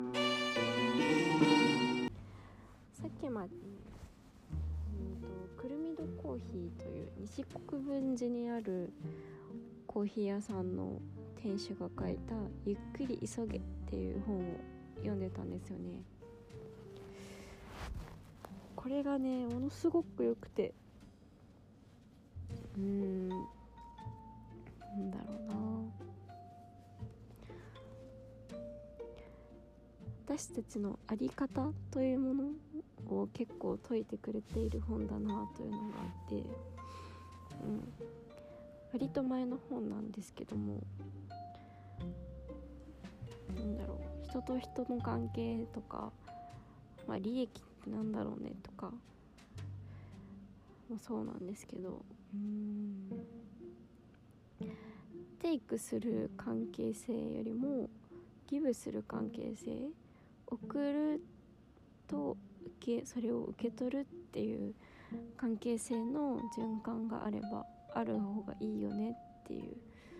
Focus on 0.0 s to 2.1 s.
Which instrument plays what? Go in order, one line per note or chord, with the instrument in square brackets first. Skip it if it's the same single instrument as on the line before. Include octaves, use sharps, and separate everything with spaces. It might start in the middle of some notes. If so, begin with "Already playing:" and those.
Already playing: [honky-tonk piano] B2
[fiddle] D5
[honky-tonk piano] A#2 [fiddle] B4
[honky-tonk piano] B2
[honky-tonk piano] D3 [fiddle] A#4
[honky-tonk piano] D#3
F3
D#3
[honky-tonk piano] D3 [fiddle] A#4
[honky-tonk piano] B2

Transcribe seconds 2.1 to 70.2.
さっきまでうんとくるみどコーヒーという西国分寺にあるコーヒー屋さんの店主が書いた「ゆっくり急げ」っていう本を読んでたんですよね。これがねものすごく良くてうーんなんだろうな。私たちの在り方というものを結構説いてくれている本だなというのがあって、うん、割と前の本なんですけどもなんだろう人と人の関係とか、まあ、利益ってなんだろうねとかもそうなんですけどうん。テイクする関係性よりもギブする関係性送ると受けそれを受け取るっていう関係性の循環があればある方がいいよねっていう